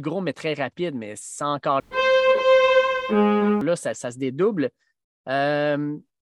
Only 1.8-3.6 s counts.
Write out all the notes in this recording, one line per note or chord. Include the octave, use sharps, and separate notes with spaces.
C5
C5
G#3